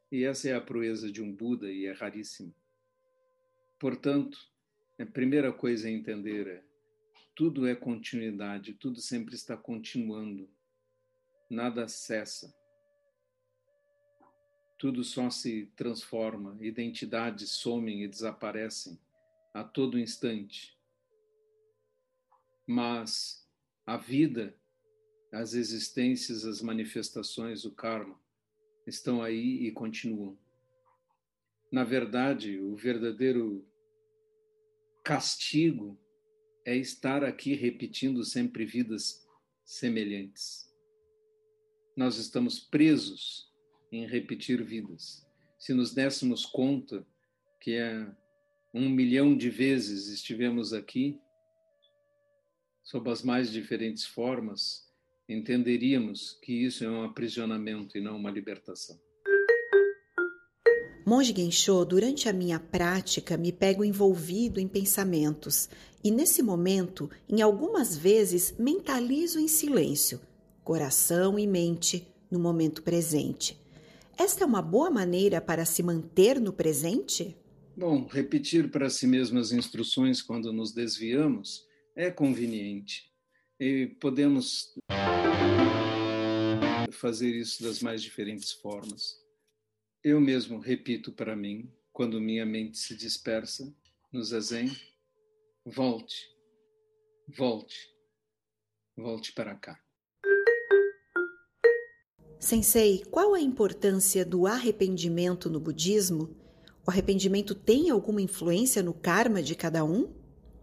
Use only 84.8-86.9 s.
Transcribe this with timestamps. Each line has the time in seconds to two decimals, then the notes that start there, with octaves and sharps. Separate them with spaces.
84.90 G2
85.06 F2 F4 A4
85.24 E4 G4
85.32 G2
85.41 D4 F4
85.58 A2 C4 E4
86.62 A#2 D4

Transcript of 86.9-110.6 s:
fazer isso das mais diferentes formas. Eu mesmo repito para mim, quando minha mente se dispersa no zazen, volte, volte, volte para cá. Sensei, qual a importância do arrependimento no budismo? O arrependimento tem alguma influência no karma de cada um?